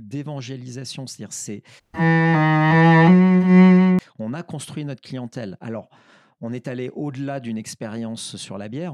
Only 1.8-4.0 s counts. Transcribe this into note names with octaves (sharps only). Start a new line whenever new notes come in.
E3
D#3
E3
F#3
F#3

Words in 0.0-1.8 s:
d'évangélisation. C'est-à-dire, c'est,